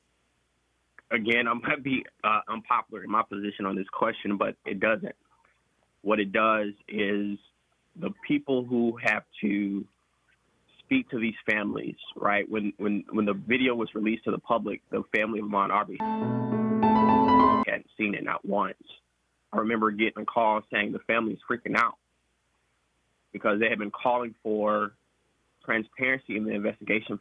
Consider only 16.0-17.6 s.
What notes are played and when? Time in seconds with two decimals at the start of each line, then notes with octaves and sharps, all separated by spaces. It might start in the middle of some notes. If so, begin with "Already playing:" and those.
Already playing: A3 A5
16.21 B2
16.52 A3
16.83 A3 A5
16.96 B5
17.09 A5
17.13 A3
17.28 B5
17.39 A3 C6